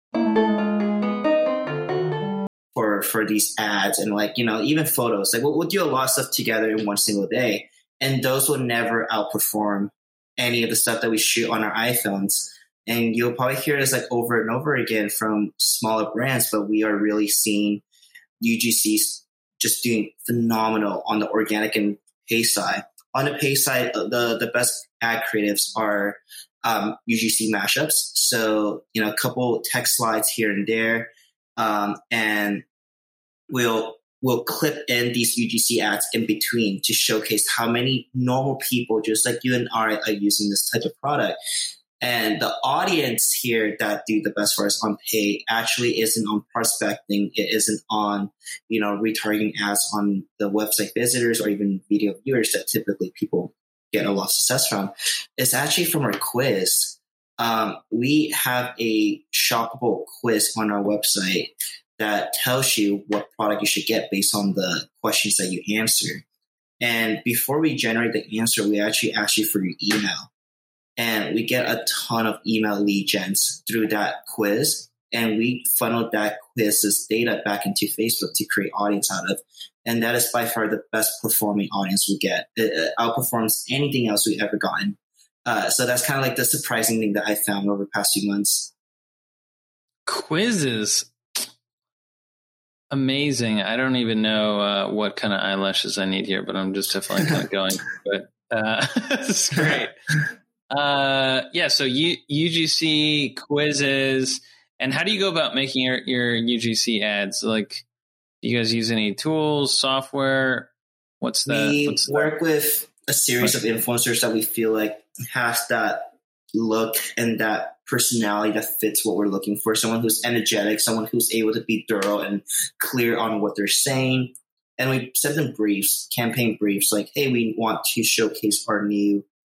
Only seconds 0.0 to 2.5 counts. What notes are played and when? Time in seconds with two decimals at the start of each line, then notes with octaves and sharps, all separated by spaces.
0.14 A#3 E4
0.25 A3
0.36 A3 A4
0.47 G#3
0.58 F4
0.80 G#4
1.02 B3
1.24 D#4
1.46 C4
1.67 D3 F4
1.89 D3 F#4
2.01 D#3
2.11 D3 A4
2.22 G3